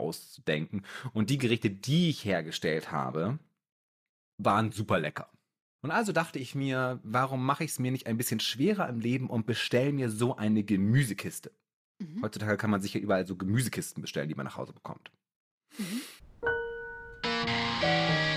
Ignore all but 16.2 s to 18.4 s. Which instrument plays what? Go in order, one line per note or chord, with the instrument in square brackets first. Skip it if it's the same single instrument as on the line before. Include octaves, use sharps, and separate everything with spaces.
[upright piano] A#4 F#6
[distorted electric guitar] E3 [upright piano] A#3
[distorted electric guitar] F2 A#2
[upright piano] E3 D5 F#5 [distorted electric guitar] C#4 G4
[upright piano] D#3